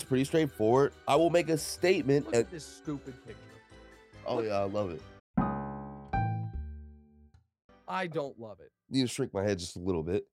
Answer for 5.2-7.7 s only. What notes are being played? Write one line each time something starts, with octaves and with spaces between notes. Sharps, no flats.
C#2 D4 D#6
A2 E3 G5
D2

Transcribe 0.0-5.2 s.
Pretty straightforward. I will make a statement. Look And, at this stupid picture. oh yeah, I love it.